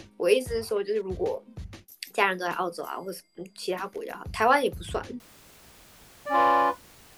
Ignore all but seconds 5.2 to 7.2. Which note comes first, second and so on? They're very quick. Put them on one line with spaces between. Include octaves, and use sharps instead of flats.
D5 C#4 F4 B4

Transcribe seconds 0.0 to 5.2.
我意思是说，就是如果家人都在澳洲啊，或者其他国家，台湾也不算，